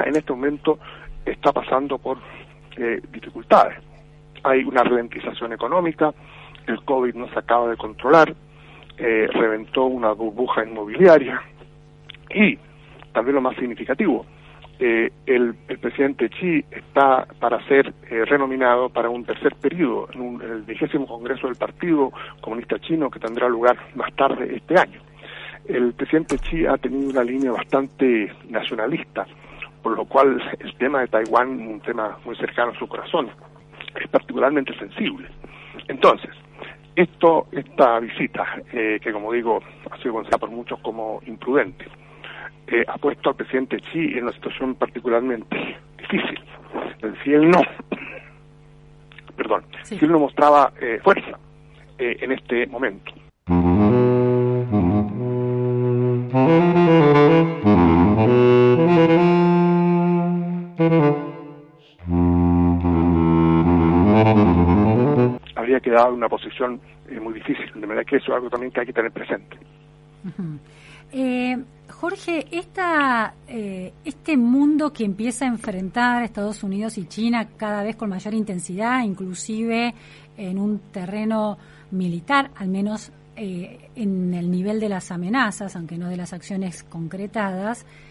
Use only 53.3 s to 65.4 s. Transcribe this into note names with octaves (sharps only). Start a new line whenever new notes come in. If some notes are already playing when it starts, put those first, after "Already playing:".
F2
F2
G#2
B2
G#2
F2
G#2
B2
C3
E3
F3
F3
E3
D3
D3
E3
G#2
F2
E2
F2
G#2
A2
B2
E3
F3
E3
E3
F3
E3
E3
D3
F2
F2
E2
F2
E2
F2
E2
F2
G#2
A2
A2
G#2
F2
F2
F2
G#2
A2
B2
D3
B2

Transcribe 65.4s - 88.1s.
habría quedado en una posición eh, muy difícil. De manera que eso es algo también que hay que tener presente. Jorge, esta, este mundo que empieza a enfrentar Estados Unidos y China cada vez con mayor intensidad, inclusive en un terreno militar, al menos eh, en el nivel de las amenazas, aunque no de las acciones concretadas,